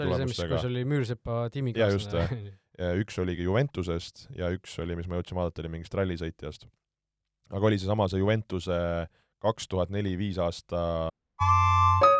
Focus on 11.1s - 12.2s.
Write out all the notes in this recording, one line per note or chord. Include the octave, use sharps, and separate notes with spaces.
F#2 A5 C6 D6
C#5 D#6